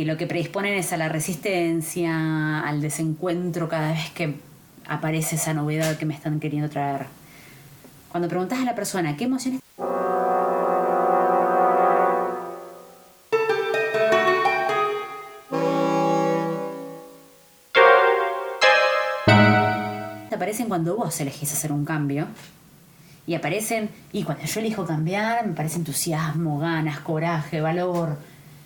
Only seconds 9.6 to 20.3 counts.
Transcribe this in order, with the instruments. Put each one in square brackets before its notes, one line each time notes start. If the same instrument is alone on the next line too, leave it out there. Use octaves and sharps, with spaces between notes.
[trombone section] F2 B2 F3 F#3 B3 G4
[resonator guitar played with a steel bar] A4
G4
D#5
A3
F#4
F#4
G5
G#4
[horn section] E3 G3 C#4
[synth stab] F#4 G4 A#4 C5 C#5 F5
C5 D5 D#5 G#5 C6 E6
A2 G#3 D#4 E5 F#5 D7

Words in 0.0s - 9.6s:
lo que predisponen es a la resistencia, al desencuentro cada vez que aparece esa novedad que me están queriendo traer. Cuando preguntas a la persona qué emociones